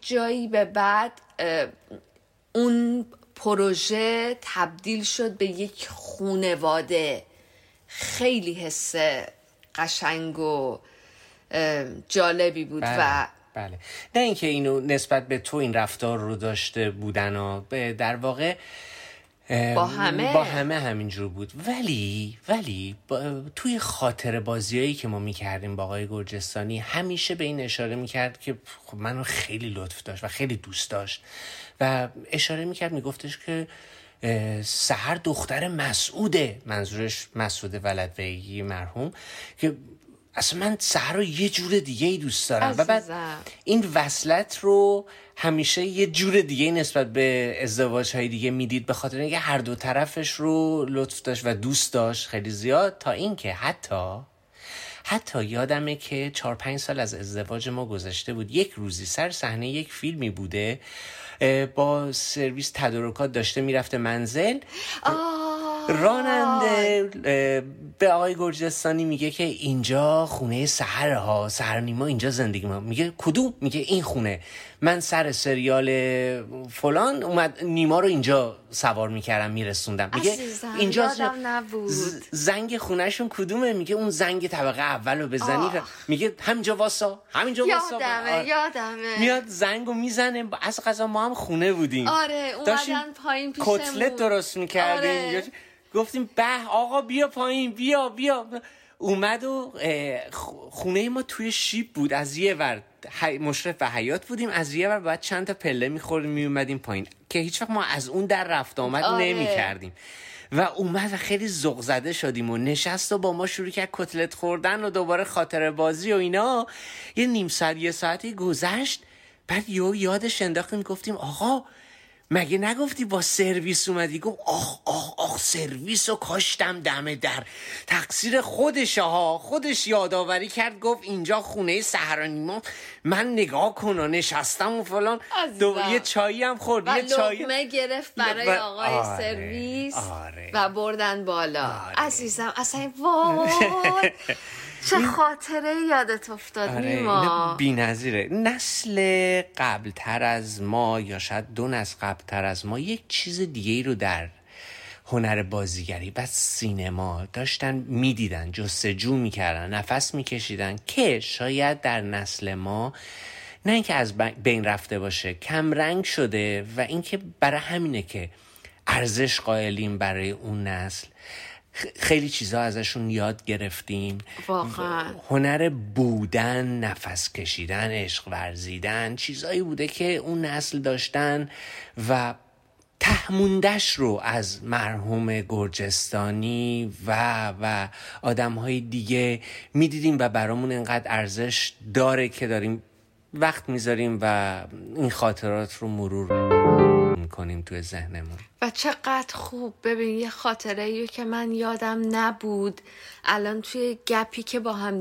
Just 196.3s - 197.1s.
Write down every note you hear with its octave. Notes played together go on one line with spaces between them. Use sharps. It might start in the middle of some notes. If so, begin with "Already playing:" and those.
Already playing: G2 C5
A4
D3 F3 G#3
G4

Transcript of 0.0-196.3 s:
جایی به بعد اون پروژه تبدیل شد به یک خونواده. خیلی حس قشنگ و جالبی بود بله، و بله. نه اینکه اینو نسبت به تو این رفتار رو داشته بودن و در واقع با همه؟ با همه همینجور بود. ولی ولی توی خاطر بازیایی که ما می‌کردیم با آقای گرجستانی همیشه به این اشاره می‌کرد که خب منو خیلی لطف داشت و خیلی دوست داشت. و اشاره می‌کرد میگفتش که سهر دختر مسعوده منظورش مسعود ولدویگی مرحوم که اصلا من سهر رو یه جور دیگه ای دوست دارم. و بعد این وصلت رو همیشه یه جور دیگه نسبت به ازدواج های دیگه می‌دید به خاطر اینکه هر دو طرفش رو لطف داشت و دوست داشت خیلی زیاد تا اینکه حتی حتی یادمه که چهار پنج سال از ازدواج ما گذشته بود. یک روزی سر صحنه یک فیلمی بوده با سرویس تدارکات داشته می‌رفته منزل. راننده به آقای گرجستانی میگه که اینجا خونه سهر ها سهر نیما اینجا زندگی ما. میگه کدوم؟ میگه این خونه. من سر سریال فلان اومد نیما رو اینجا سوار می‌کردم میرسوندم. میگه اینجا زنگ خونهشون کدومه؟ میگه اون زنگ طبقه اول رو بزنی میگه همینجا واسا همینجا واسا. یادمه یادمه. میاد زنگو می‌زنه. از قضا ما هم خونه بودیم. آره اومدن پایین پیشمون. کتلت درست می‌کردیم. آره. گفتیم به آقا بیا پایین بیا بیا. اومد و خونه ما توی شیب بود. از یه ور مشرف و حیات بودیم. از یه ور باید چند تا پله می‌خوریم میومدیم پایین. که هیچ وقت ما از اون در رفت آمد آره. نمی کردیم و اومد و خیلی زغ زده شدیم و نشست و با ما شروع کرد کتلت خوردن و دوباره خاطر بازی و اینا. یه نیم ساعت یه ساعتی گذشت. بعد یو یادش انداختیم گفتیم آقا مگه نگفتی با سرویس اومدی؟ گفت آخ آخ آخ سرویس و کاشتم دم در. تقصیر خودشه ها. خودش یادآوری کرد گفت اینجا خونه سهرانیما. من نگاه کن و نشستم و فلان. دو یه چایی هم خورد. و یه چایی گرفت برای آقای آره. سرویس آره. و بردن بالا. آره. عزیزم اصلا وای. چه خاطره یادت افتاد آره نیما بی نظیره. نسل قبلتر از ما یا شاید دو نسل قبلتر از ما یک چیز دیگه رو در هنر بازیگری و سینما داشتن می‌دیدن جستجو می‌کردن نفس میکشیدن که شاید در نسل ما نه اینکه از بین رفته باشه کم رنگ شده و اینکه برای همینه که ارزش قائلیم برای اون نسل خیلی چیزا ازشون یاد گرفتیم. واقعا. هنر بودن نفس کشیدن عشق ورزیدن چیزایی بوده که اون نسل داشتن و تهموندش رو از مرحوم گرجستانی و و آدم های دیگه می‌دیدیم و برامون انقدر ارزش داره که داریم وقت می‌ذاریم و این خاطرات رو مرور